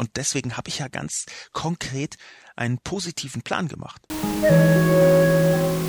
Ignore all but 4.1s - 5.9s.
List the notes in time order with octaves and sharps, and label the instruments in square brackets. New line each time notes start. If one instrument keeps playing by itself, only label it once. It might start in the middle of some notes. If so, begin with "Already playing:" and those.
Already playing: [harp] D#4
G#3
[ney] D#5
[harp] E3 [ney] C#5
[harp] F#4
C4
F#4
C4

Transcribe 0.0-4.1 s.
Und deswegen habe ich ja ganz konkret einen positiven Plan gemacht.